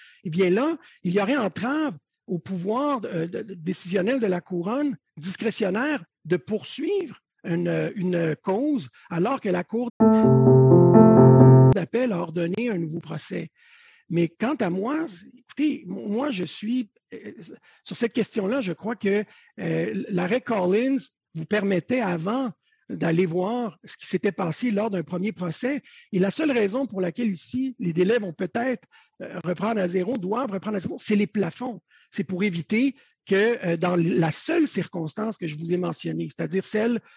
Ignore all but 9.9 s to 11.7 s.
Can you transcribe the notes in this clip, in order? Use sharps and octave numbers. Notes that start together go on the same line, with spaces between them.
A3
C3
C3
F3
A3
C3
C3